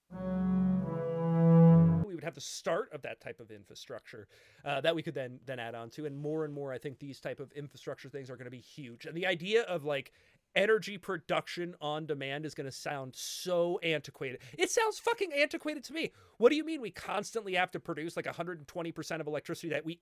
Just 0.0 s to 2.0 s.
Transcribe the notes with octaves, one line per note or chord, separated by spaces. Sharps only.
C#2 C#3 F#3
E3
F#2 C#3